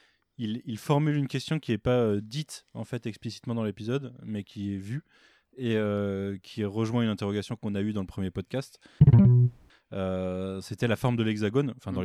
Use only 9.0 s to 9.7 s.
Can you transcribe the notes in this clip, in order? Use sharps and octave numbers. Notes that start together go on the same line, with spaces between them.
D3
C#3
A#2
G3
B2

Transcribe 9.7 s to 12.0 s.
Euh, C'était la forme de l'hexagone, enfin dans Mm.